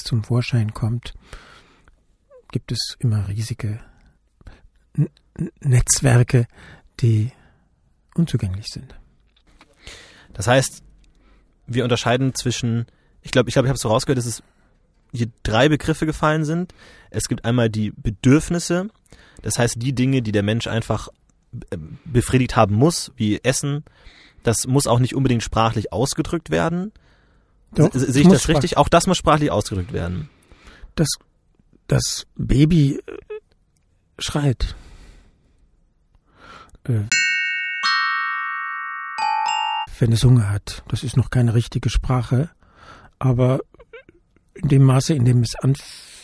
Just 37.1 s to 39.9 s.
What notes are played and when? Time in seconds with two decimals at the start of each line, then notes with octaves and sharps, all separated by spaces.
37.12 F#6 G6 A#6 C#7 E7 F7
37.83 C#6 D6 E6 F#6 G6 A#6
39.18 G#5 A5
39.46 A#5 F7